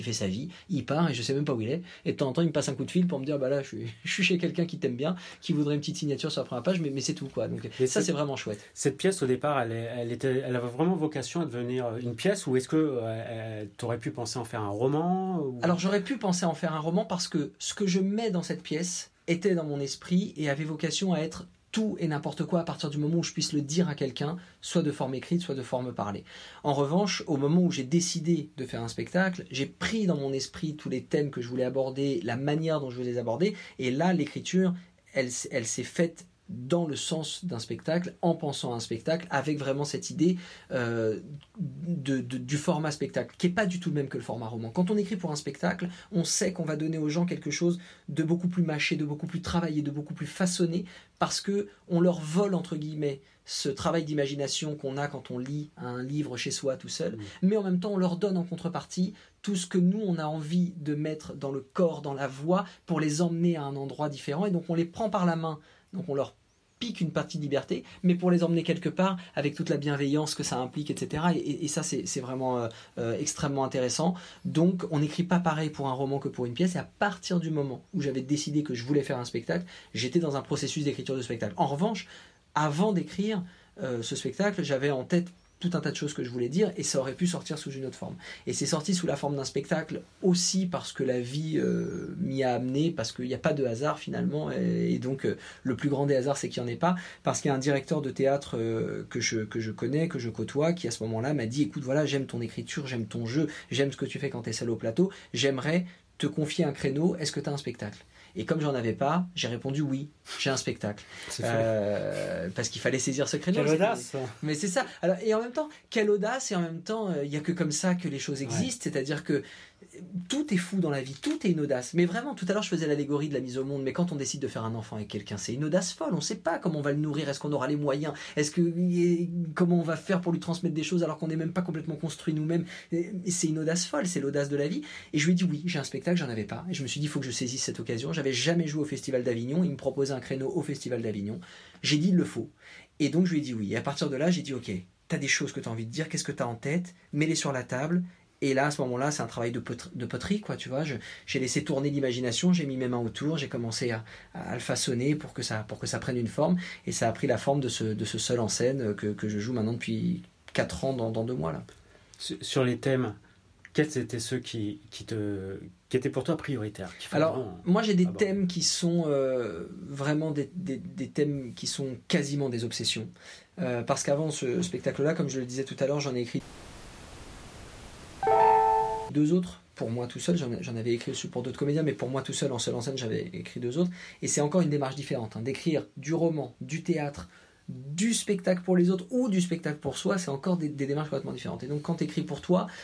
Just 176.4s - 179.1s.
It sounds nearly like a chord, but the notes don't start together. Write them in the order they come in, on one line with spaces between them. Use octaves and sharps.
G5 A4 E5 A#5 A5